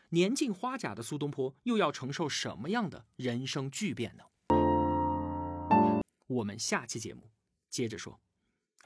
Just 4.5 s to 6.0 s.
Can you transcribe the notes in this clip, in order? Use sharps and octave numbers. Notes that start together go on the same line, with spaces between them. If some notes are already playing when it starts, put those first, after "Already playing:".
Already playing: F2 D3 F3 A3 C4 A#5
A2 G3 D4 F4 A5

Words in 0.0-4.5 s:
年近花甲的苏东坡又要承受什么样的人生巨变呢？